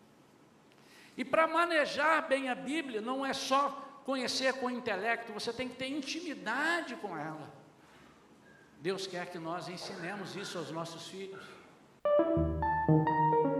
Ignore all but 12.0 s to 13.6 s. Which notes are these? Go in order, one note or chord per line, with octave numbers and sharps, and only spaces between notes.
D5
E4
D#2
A5
D#3
A#5
A#4
C#4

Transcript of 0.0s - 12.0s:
E para manejar bem a Bíblia, não é só conhecer com o intelecto, você tem que ter intimidade com ela. Deus quer que nós ensinemos isso aos nossos filhos.